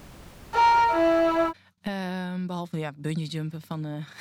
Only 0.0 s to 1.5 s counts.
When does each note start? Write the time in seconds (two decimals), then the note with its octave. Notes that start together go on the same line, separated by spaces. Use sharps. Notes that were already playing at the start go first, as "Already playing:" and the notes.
0.54 A#4
0.91 E4